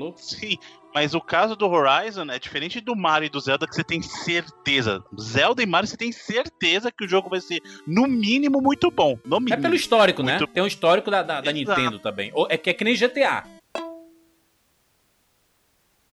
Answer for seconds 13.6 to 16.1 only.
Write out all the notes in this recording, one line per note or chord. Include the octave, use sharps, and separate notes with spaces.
E4 E5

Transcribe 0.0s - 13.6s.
maluco? Sim, mas o caso do Horizon é diferente do Mario e do Zelda que você tem certeza. Zelda e Mario você tem certeza que o jogo vai ser, no mínimo, muito bom. No É mínimo. pelo histórico, né? Tem um histórico da, da, da. Nintendo também. É que é que nem GTA.